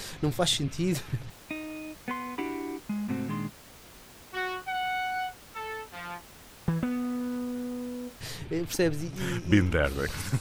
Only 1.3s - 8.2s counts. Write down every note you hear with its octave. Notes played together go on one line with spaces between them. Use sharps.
D#4
B3 B4 C6
D4 E4 F#4 G4 B5
G#3
G#2 C3 A3 C4 F#4
A#2 D#3 G#3 D4 C6
F#4
F#5
A4
F3
E3
B3